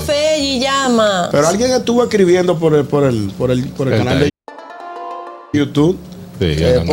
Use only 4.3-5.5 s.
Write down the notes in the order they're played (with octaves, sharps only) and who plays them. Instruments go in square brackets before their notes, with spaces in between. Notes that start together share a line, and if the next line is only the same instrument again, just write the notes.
[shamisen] D4
E4
F4
[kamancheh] F4 [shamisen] G4
[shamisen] B4
C5
D5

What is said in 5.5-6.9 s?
YouTube. Sí, Eh, no.